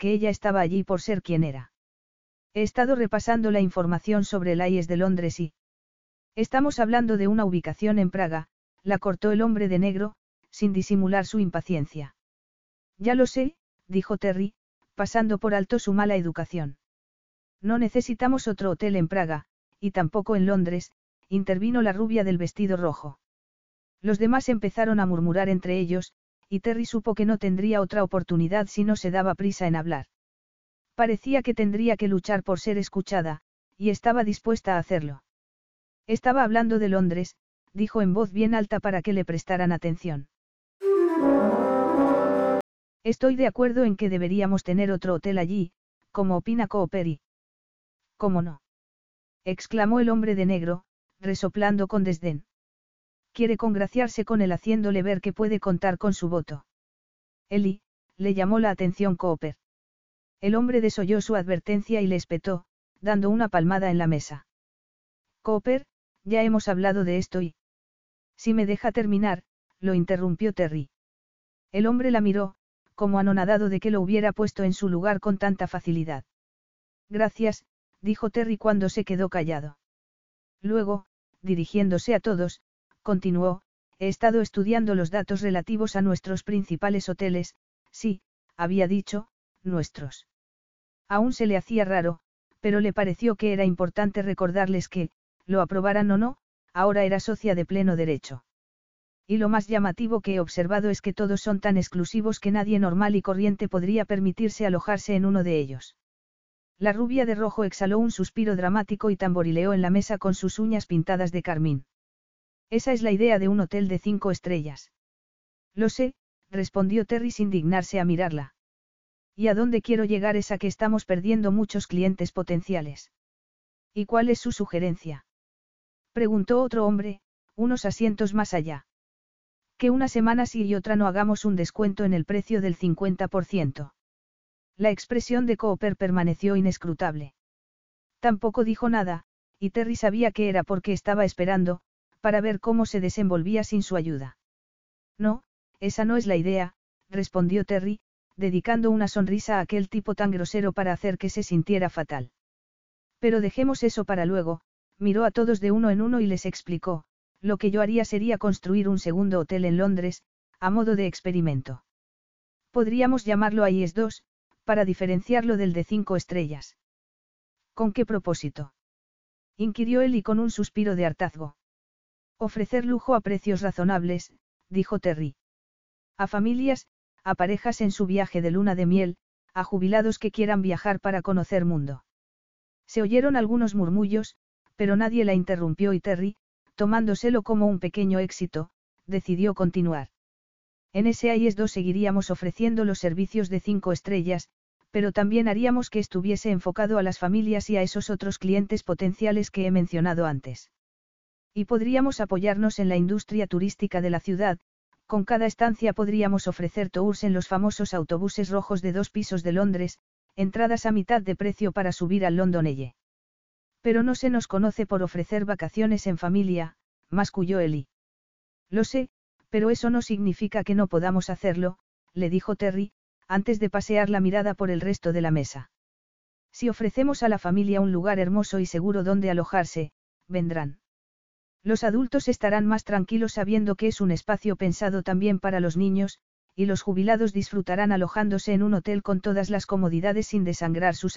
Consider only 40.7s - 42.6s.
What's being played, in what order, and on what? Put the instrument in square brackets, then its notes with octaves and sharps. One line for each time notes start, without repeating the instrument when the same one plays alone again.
[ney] G4
F4
E4
[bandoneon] G2 E3 G3 [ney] C#4
[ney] G#3
A#3
C4
E4
[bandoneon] G2 E3 G3 [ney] C#4
[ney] C#4
C4
C4